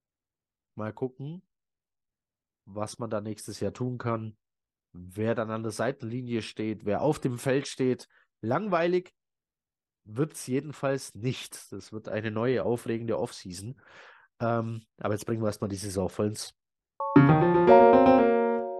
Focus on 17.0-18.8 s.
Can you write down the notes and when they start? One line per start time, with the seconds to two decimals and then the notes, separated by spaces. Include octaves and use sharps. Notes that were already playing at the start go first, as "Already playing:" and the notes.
Already playing: C#5 A5 C#6
17.16 C#3
17.29 D#3
17.41 F3
17.54 F3
17.67 A#3 F#4 A#4 C#5 F5 A#5
17.79 A#3
17.93 C4
18.06 C4
18.18 A#3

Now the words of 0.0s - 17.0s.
Mal gucken, was man da nächstes Jahr tun kann. Wer dann an der Seitenlinie steht, wer auf dem Feld steht. Langweilig wird es jedenfalls nicht. Das wird eine neue, aufregende Offseason. Ähm, aber jetzt bringen wir erstmal die Saison vollends,